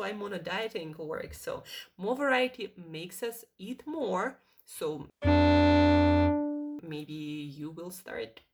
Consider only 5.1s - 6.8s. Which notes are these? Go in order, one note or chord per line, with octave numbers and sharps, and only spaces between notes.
F2 D4